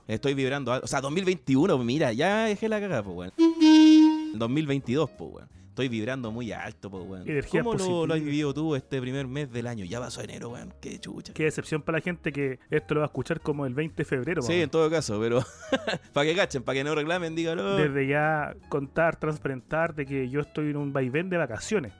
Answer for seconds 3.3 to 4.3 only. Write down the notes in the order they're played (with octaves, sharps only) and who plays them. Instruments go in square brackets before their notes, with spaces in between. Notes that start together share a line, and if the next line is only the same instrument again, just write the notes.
[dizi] E4
D#4